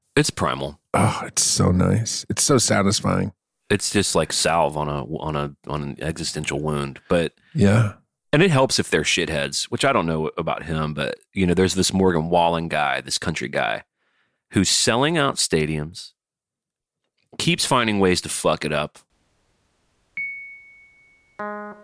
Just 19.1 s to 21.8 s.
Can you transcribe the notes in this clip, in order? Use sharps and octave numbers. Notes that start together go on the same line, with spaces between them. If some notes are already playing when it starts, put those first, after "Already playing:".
C#7
G#3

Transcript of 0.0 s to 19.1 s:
It's primal. Oh, it's so nice. It's so satisfying. It's just like salve on a on a on an existential wound. But Yeah. and it helps if they're shitheads, which I don't know about him, but you know, there's this Morgan Wallen guy, this country guy, who's selling out stadiums, keeps finding ways to fuck it up.